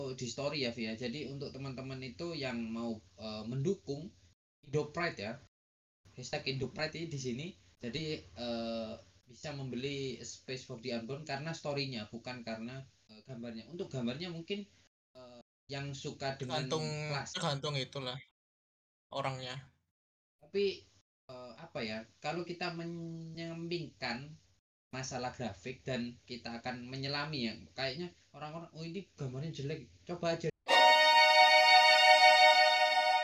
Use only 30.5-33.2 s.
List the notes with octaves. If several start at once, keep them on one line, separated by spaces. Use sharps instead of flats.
D#5 F#5 A#5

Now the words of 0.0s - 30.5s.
di story ya Via. Jadi untuk teman-teman itu yang mau eh, mendukung Indo Pride ya. Hashtag Indo Pride ini di sini. Jadi eh, bisa membeli Space for the Unbound karena storynya bukan karena eh, gambarnya. Untuk gambarnya mungkin eh, yang suka dengan tergantung kelas tergantung itulah orangnya tapi eh, apa ya kalau kita menyampingkan masalah grafik dan kita akan menyelami ya kayaknya orang-orang oh ini gambarnya jelek coba aja